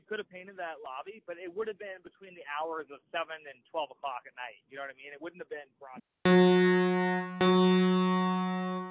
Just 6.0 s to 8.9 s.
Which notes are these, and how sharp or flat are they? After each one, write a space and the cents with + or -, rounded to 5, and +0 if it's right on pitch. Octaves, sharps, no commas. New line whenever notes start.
F#3 -35
F#3 -15